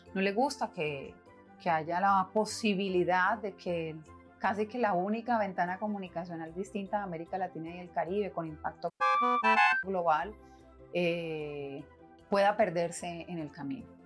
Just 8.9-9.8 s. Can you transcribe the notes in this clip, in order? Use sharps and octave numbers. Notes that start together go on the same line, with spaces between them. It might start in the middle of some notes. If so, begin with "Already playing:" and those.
C5 G#5 D6
B3
A3 G5 A5 B5
F#5 G#5 A5 C6
G6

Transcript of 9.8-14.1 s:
global eh, pueda perderse en el camino.